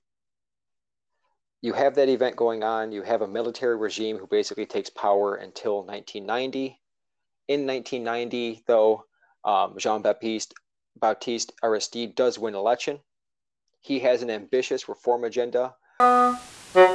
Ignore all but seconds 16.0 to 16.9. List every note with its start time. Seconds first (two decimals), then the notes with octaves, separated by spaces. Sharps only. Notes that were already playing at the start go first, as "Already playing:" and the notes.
Already playing: B3
16.76 F#3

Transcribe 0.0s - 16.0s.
You have that event going on. You have a military regime who basically takes power until 1990. In 1990, though, um, Jean Baptiste Baptiste Aristide does win election. He has an ambitious reform agenda